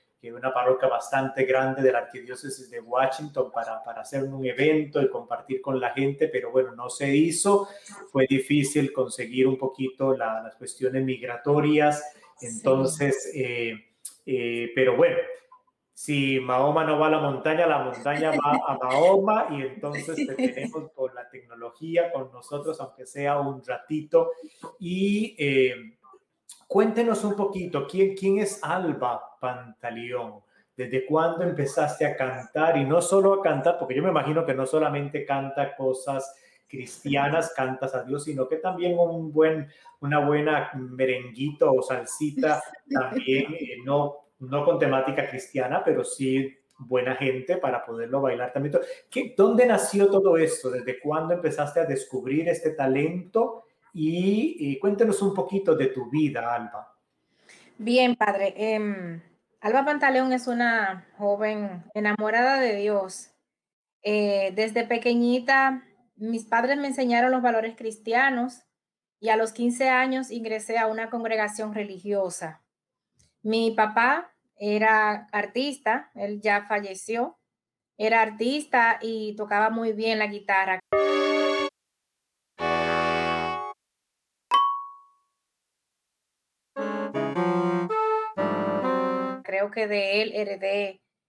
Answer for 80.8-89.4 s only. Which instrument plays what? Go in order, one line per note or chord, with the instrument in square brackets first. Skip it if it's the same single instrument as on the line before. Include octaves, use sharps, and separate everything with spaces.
[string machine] D4 C#5 C#6 [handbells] G4 [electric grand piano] D#5
[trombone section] E2 [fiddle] F#4 [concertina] G#4 C#6 [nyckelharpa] D5
[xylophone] B5 C#6
[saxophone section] G#3 A3 C#4 D4 C#5
C#3 E3 G#3 D#4 E4
F3 F#3
A4
G#2 F3 G3 A3 D4
F#3 G3 C4